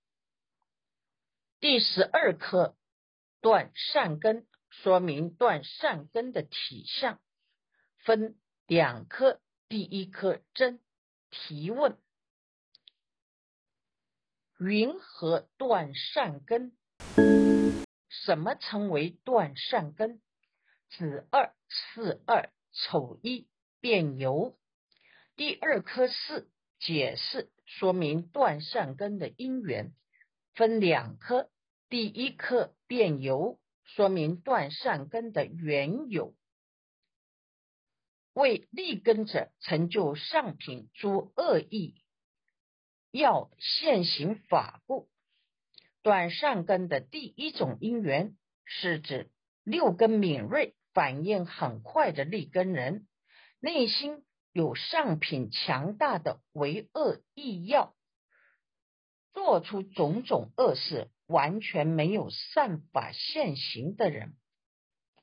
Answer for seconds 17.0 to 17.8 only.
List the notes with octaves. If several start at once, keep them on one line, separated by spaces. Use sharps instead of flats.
G#3 C#4 E4 A4 G#6